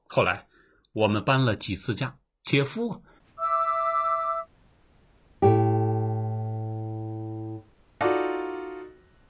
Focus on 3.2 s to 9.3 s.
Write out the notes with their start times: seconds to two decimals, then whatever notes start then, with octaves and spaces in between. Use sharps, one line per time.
3.38 E5 D6 E6
5.42 A2 G4
8.01 D#4 F4 F#4 A4 D5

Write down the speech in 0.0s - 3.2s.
后来我们搬了几次家，铁夫